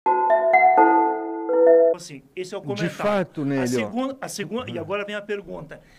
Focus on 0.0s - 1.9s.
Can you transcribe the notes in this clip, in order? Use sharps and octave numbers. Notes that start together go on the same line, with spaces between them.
F#4 C5 A5
E5
F#5
E4 A4 C5 A5
E4 B4
E5